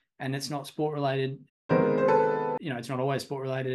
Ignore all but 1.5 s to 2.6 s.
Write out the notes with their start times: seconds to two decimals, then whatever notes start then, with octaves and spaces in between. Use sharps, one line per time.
1.69 C3 D#3 G#3 B3 A#4 C5
1.98 C5
2.08 A4 B4